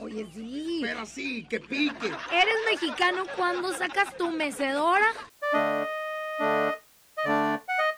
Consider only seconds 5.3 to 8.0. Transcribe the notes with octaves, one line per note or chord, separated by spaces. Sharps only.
D5
D3 A3 D4 D#5
D3 A3 D4
D#5
D3 A3 D4 D5
F#5
D#5